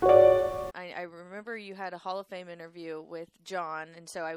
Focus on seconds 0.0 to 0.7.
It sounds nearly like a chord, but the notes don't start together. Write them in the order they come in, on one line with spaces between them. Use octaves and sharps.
F#4 C#5 D5